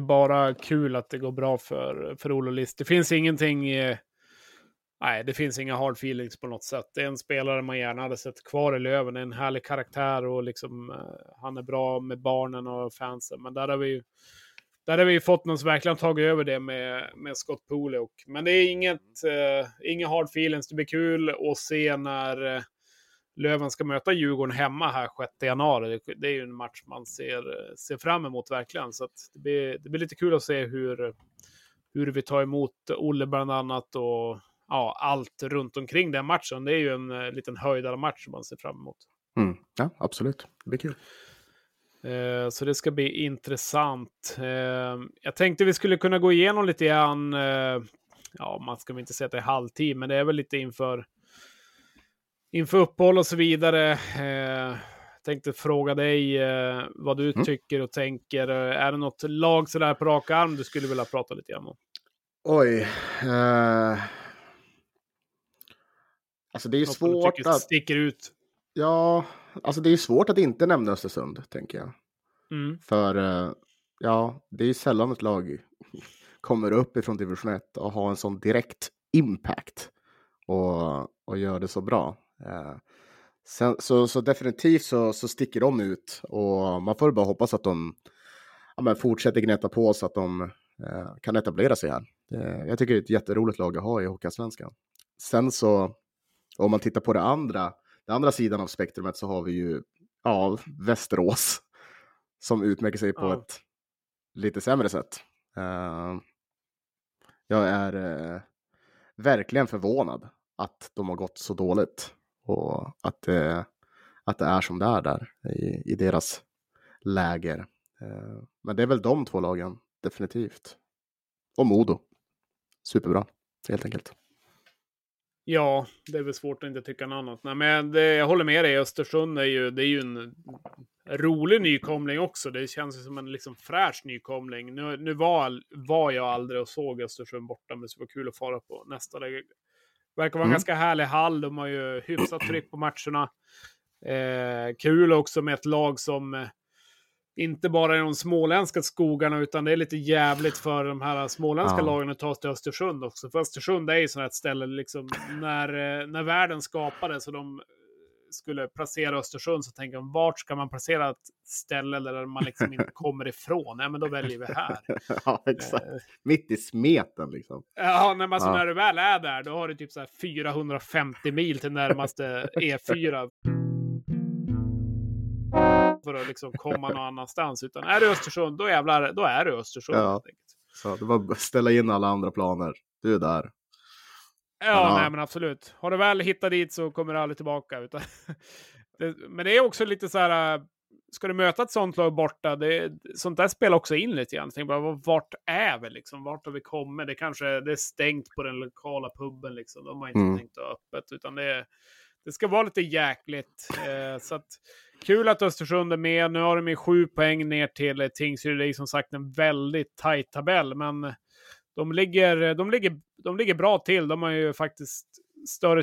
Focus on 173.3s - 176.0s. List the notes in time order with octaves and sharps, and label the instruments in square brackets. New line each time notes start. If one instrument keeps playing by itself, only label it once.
[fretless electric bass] B2 E3 C#4
D#3 F3 A#3
E1 A2 B3
[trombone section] F#3 C4 D#4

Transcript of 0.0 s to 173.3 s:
bara kul att det går bra för, för Olle List. Det finns ingenting... Eh, nej, det finns inga hard feelings på något sätt. Det är en spelare man gärna hade sett kvar i Löven. Det är en härlig karaktär och liksom, eh, han är bra med barnen och fansen. Men där har vi ju där har vi fått någon som verkligen tagit över det med, med Scott Pooley. Men det är inget, eh, inga hard feelings. Det blir kul att se när eh, Löven ska möta Djurgården hemma här 6 januari. Det är ju en match man ser, eh, ser fram emot verkligen. Så det, blir, det blir lite kul att se hur, hur vi tar emot Olle bland annat och ja, allt runt omkring den matchen. Det är ju en eh, liten höjdare match som man ser fram emot. Mm. Ja, absolut. Det blir kul. Uh, så det ska bli intressant. Uh, jag tänkte vi skulle kunna gå igenom lite grann. ja, man ska väl inte säga att det är halvtid, men det är väl lite inför inför uppehåll och så vidare. Eh, tänkte fråga dig eh, vad du mm. tycker och tänker. Är det något lag sådär på rak arm du skulle vilja prata lite grann om? Oj. Eh... Alltså det är något svårt att... sticker ut. Ja, alltså det är svårt att inte nämna Östersund, tänker jag. Mm. För eh, ja, det är sällan ett lag kommer upp ifrån division 1 och har en sån direkt impact och, och gör det så bra. Eh, sen, så, så definitivt så, så sticker de ut och man får bara hoppas att de ja, fortsätter gneta på så att de eh, kan etablera sig här. Eh, jag tycker det är ett jätteroligt lag att ha i Hockeyallsvenskan. Sen så, om man tittar på det andra, den andra sidan av spektrumet så har vi ju ja, Västerås som utmärker sig på ja. ett lite sämre sätt. Uh, jag är uh, verkligen förvånad att de har gått så dåligt. Och att det, att det är som det är där i, i deras läger. Eh, men det är väl de två lagen, definitivt. Och Modo. Superbra, helt enkelt. Ja, det är väl svårt att inte tycka något annat. Nej, men det, jag håller med dig. Östersund är ju, det är ju en rolig nykomling också. Det känns som en liksom fräsch nykomling. Nu, nu var, var jag aldrig och såg Östersund borta, men det skulle vara kul att fara på nästa Verkar vara en mm. ganska härlig hall. De har ju hyfsat tryck på matcherna. Eh, kul också med ett lag som eh, inte bara är de småländska skogarna, utan det är lite jävligt för de här småländska ja. lagen att ta till Östersund också. För Östersund är ju sådant ställe, liksom, när, eh, när världen skapades och de skulle placera Östersund så tänker de vart ska man placera ett ställe där man liksom inte kommer ifrån? Ja, men då väljer vi här. ja, exakt. Eh. Mitt i smeten liksom. Ja, men alltså, ja. när du väl är där, då har du typ så här 450 mil till närmaste E4